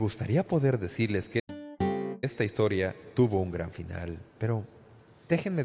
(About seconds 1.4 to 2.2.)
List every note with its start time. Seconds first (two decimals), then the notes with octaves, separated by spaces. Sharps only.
1.49 D4
1.80 C#3 G3 A3 C4 F4 G4